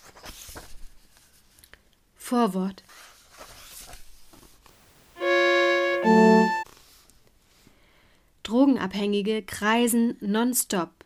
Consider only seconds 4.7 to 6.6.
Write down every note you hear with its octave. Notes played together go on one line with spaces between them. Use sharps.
F4 C#5
F#3 A3 A5